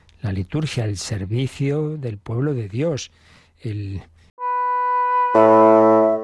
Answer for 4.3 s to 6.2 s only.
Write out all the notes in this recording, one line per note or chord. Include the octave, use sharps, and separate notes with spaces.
B4
A2 E5